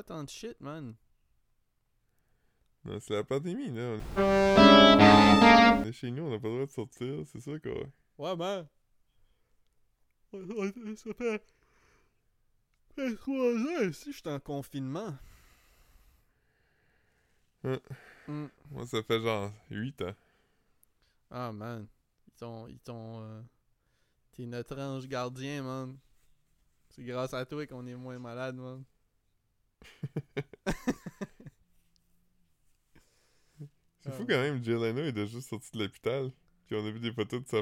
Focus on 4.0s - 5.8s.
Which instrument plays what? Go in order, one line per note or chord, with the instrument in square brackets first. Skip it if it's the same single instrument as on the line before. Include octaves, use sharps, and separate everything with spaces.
[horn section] G3
[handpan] G#3 C#4 D4 [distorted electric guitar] E4
[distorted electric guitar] G#2 [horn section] A4 D#5 A5
[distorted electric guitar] A#3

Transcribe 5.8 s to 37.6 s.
est chez nous, on n'a pas le droit de sortir. C'est ça, quoi. Ouais, man. Ça fait. Ça fait trois ans ici, je suis en confinement. Hein. Mm. Moi, ça fait genre 8 ans. Ah, man. Ils t'ont. Ils t'ont. euh, T'es notre ange gardien, man. C'est grâce à toi qu'on est moins malade, man. C'est Ah fou ouais. quand même, Jay Leno est déjà sorti de l'hôpital. Puis on a vu des photos de sa